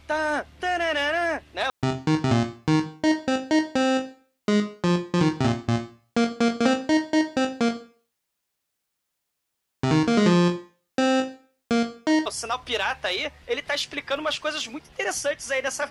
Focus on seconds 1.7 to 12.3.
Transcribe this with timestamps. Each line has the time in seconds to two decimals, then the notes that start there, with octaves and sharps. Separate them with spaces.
1.83 C3
2.07 D#3
2.24 C3
2.31 A#2
2.68 D#3
3.04 D#4
3.28 C4
3.51 D#4
3.75 C4
4.48 G#3
4.84 F3
5.14 F3
5.21 D#3
5.41 C3
5.44 A#2
5.69 A#2
6.16 A#3
6.41 A#3
6.60 A#3
6.65 C4
6.89 D#4
7.13 D#4
7.37 C4
7.61 A#3
9.83 C3
9.91 D#3
10.07 A#3
10.17 G#3
10.26 F3
10.98 C4
11.71 A#3
12.07 D#4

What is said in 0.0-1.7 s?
Tá, tararara, né?